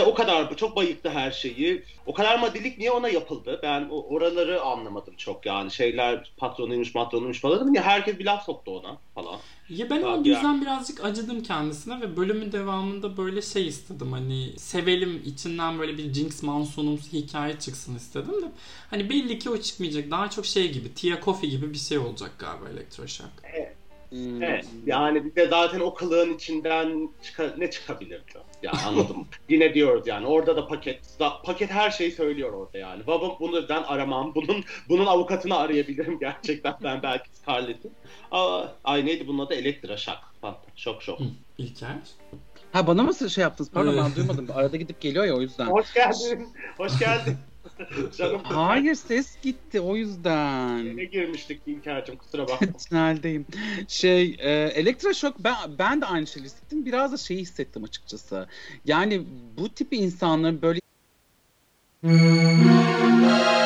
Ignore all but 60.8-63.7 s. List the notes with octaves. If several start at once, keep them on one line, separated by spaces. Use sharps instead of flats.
E3 C#7
A#3 F4 F#4
C5 D#5 E5 G#5 F6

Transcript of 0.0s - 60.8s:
o kadar çok bayıktı her şeyi. O kadar madilik niye ona yapıldı? Ben o, oraları anlamadım çok yani. Şeyler patronuymuş matronuymuş falan dedim ya herkes bir laf soktu ona falan. Ya ben o Abi yüzden birazcık acıdım kendisine ve bölümün devamında böyle şey istedim hani sevelim içinden böyle bir Jinx Manson'umsu hikaye çıksın istedim de hani belli ki o çıkmayacak daha çok şey gibi Tia Coffee gibi bir şey olacak galiba Elektroshock. Hmm. Evet. Yani bir de zaten o kılığın içinden çıka- ne çıkabilirdi? Ya anladım. Yine diyoruz yani orada da paket da, paket her şeyi söylüyor orada yani. Baba bunu ben aramam. Bunun bunun avukatını arayabilirim gerçekten ben belki Scarlett'in. Aa, ay neydi bunun adı? Elektra şak. Şok şok. İlker. Ha bana mı şey yaptınız? Pardon ben duymadım. Arada gidip geliyor ya o yüzden. Hoş geldin. Hoş geldin. Canım. Hayır ses gitti o yüzden. Ne girmiştik İlker'cim kusura bakma. Tüneldeyim. Şey, e, elektroşok ben ben de aynı şeyi hissettim. Biraz da şeyi hissettim açıkçası. Yani bu tip insanların böyle